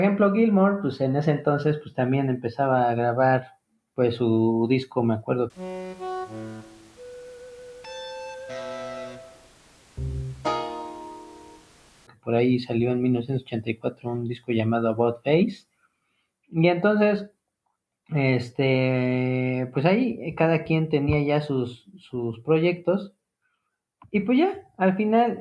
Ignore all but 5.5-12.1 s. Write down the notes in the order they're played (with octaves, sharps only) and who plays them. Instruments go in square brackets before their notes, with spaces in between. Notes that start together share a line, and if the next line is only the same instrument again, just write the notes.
[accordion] F#3
F#4
A2
[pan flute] B4
[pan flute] C5 [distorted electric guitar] A5
[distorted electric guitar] B2 [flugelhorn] E5
[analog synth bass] C#2 [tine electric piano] C3
[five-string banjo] A#3 D#4 F4 G#4 A#4